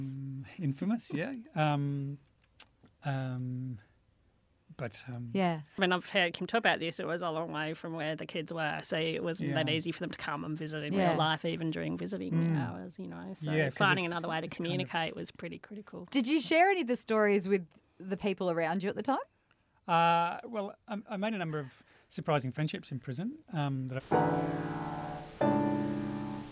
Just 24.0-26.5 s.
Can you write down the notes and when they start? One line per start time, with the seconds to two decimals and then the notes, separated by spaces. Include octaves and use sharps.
24.11 A1 D2 E3 B4 F#5 A#5
25.41 C#2 A2 D4 D5 A5